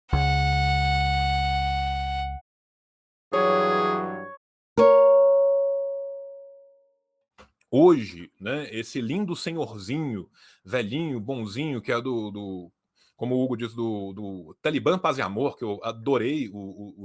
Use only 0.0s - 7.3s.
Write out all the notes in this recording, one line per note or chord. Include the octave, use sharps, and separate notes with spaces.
C#2 F#5
G2 E3 F#3 G#4 C#5
A#4 C#5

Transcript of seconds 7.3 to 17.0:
hoje, né, esse lindo senhorzinho, velhinho, bonzinho, que é do, do como o Hugo diz, do, do Talibã Paz e Amor, que eu adorei o, o,